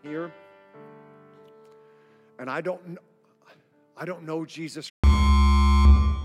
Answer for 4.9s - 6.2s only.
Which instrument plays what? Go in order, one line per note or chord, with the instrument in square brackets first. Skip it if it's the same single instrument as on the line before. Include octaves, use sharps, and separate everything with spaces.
[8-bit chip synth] C#2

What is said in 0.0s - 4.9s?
here, and I don't, I don't know Jesus